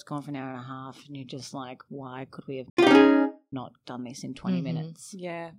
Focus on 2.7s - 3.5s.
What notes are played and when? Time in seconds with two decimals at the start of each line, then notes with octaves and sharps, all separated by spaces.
2.78 F4
2.82 G4
2.87 D#4
2.91 C#4
2.95 G#4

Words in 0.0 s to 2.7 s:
gone for an hour and a half and you're just like, why could we have